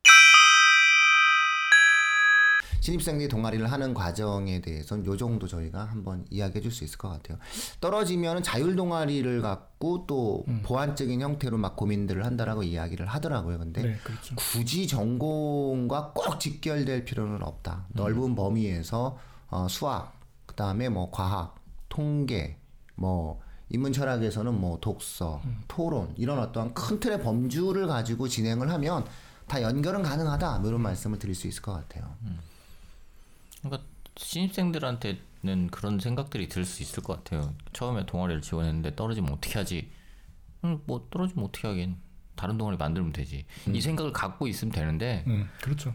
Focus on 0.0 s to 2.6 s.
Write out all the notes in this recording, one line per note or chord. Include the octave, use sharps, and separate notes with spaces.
E6 G6 B6 D7 D#7 F#7
D#6
G#6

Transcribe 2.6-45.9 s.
신입생들이 동아리를 하는 과정에 대해서는 요 정도 저희가 한번 이야기해 줄 수 있을 것 같아요. 떨어지면은 자율 동아리를 갖고 또 보완적인 형태로 막 고민들을 한다라고 이야기를 하더라고요. 근데 네, 그렇죠. 굳이 전공과 꼭 직결될 필요는 없다. 넓은 범위에서 어, 수학, 그 다음에 뭐 과학, 통계, 뭐 인문 철학에서는 뭐 독서, 토론 이런 어떠한 큰 틀의 범주를 가지고 진행을 하면 다 연결은 가능하다. 뭐 이런 말씀을 드릴 수 있을 것 같아요. 그러니까 신입생들한테는 그런 생각들이 들 수 있을 것 같아요. 처음에 동아리를 지원했는데 떨어지면 어떻게 하지? 음, 뭐 떨어지면 어떻게 하긴. 다른 동아리 만들면 되지. 이 생각을 갖고 있으면 되는데 음, 그렇죠.